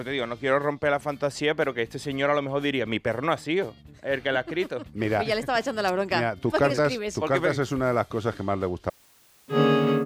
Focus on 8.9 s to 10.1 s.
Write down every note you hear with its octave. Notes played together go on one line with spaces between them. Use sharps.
D3 D#3 A#3 C#4 G#4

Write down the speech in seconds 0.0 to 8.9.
eso te digo, no quiero romper la fantasía, pero que este señor a lo mejor diría, mi perro no ha sido el que la ha escrito. Mira, Pues ya le estaba echando la bronca. mira, tus ¿Por qué le cartas, tus cartas es una de las cosas que más le gusta